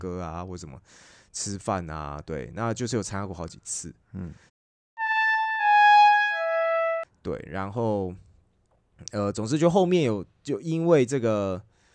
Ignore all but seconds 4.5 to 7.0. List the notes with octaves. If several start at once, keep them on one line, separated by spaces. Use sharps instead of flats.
A5
G#5
E5